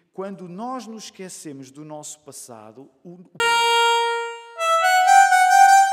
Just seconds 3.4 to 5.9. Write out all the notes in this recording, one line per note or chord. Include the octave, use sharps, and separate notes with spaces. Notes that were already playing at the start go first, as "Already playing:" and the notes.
Already playing: A#4
E5
F#5
G5
F#5
G5
G5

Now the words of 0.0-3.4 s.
quando nós nos esquecemos do nosso passado, o,